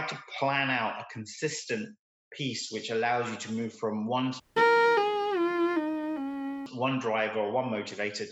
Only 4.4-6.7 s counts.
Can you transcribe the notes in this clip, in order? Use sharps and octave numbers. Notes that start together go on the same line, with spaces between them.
A#4
G#4
F4
D#4
C#4